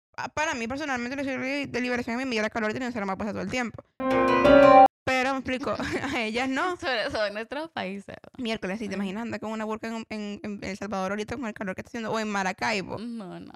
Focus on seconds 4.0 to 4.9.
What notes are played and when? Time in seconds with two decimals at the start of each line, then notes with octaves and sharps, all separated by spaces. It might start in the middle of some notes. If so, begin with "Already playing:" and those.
Already playing: C4
4.11 A#2
4.28 B3
4.44 G3 C#4
4.63 C4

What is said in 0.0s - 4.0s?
Pa- para mí personalmente la de de liberación me envía la calor y tiene que ser más puesta todo el tiempo.